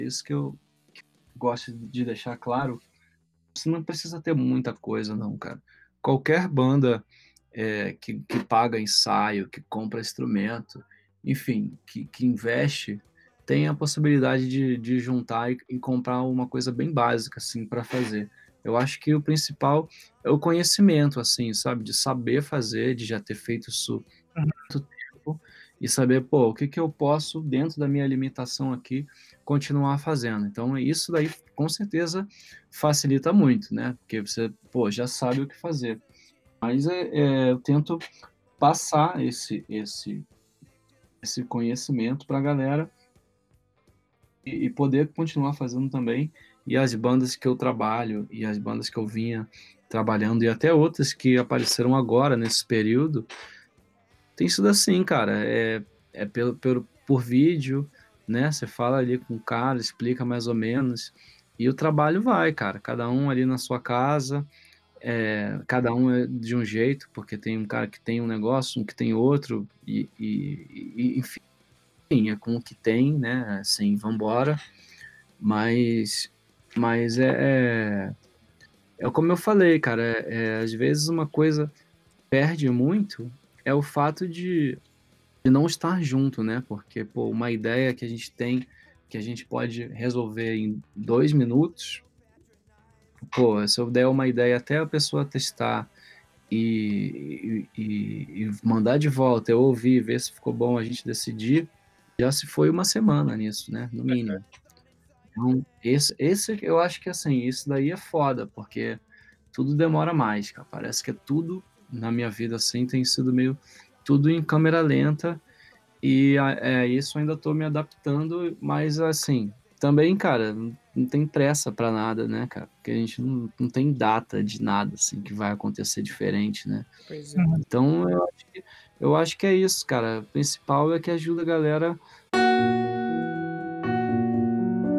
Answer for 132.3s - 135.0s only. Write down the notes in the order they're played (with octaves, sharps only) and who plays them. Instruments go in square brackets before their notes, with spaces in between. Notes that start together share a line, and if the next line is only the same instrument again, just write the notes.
[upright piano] A#3 [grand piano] F#4
[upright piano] A#2
A#3
E3
E3
E3
[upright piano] A#2 [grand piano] F#4
[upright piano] A#2
A#2
F#3
D4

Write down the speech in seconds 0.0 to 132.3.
é isso que eu gosto de deixar claro. Você não precisa ter muita coisa, não, cara. Qualquer banda é, que, que paga ensaio, que compra instrumento, enfim, que, que investe, tem a possibilidade de, de juntar e, e comprar uma coisa bem básica, assim, para fazer. Eu acho que o principal é o conhecimento, assim, sabe? De saber fazer, de já ter feito isso há muito tempo e saber, pô, o que, que eu posso, dentro da minha limitação aqui, continuar fazendo. Então, isso daí, com certeza, facilita muito, né? Porque você, pô, já sabe o que fazer. Mas é, é eu tento passar esse, esse, esse conhecimento para a galera e, e poder continuar fazendo também e as bandas que eu trabalho e as bandas que eu vinha trabalhando e até outras que apareceram agora nesse período, tem sido assim, cara, é, é pelo, pelo, por vídeo, né, você fala ali com o cara, explica mais ou menos, e o trabalho vai, cara, cada um ali na sua casa, é, cada um é de um jeito, porque tem um cara que tem um negócio, um que tem outro, e, e, e enfim, é com o que tem, né, assim, vambora, mas mas é, é, é como eu falei, cara. É, é, às vezes uma coisa perde muito é o fato de, de não estar junto, né? Porque, pô, uma ideia que a gente tem, que a gente pode resolver em dois minutos, pô, se eu der uma ideia até a pessoa testar e, e, e, mandar de volta, eu ouvir, ver se ficou bom, a gente decidir, já se foi uma semana nisso, né? No mínimo. Então, esse, esse eu acho que assim, isso daí é foda, porque tudo demora mais, cara. Parece que é tudo na minha vida assim tem sido meio tudo em câmera lenta e é isso ainda tô me adaptando, mas assim, também, cara, não tem pressa para nada, né, cara? Porque a gente não, não tem data de nada assim que vai acontecer diferente, né? Pois é. Então, eu acho, que, eu acho que é isso, cara. O principal é que ajuda a galera